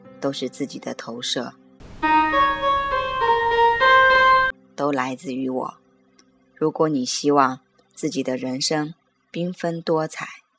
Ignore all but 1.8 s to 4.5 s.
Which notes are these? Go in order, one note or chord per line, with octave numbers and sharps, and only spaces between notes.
D#4
C#5
C#5
C5
A#4
A#4
C5
C5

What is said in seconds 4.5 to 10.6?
都来自于我。如果你希望自己的人生缤纷多彩，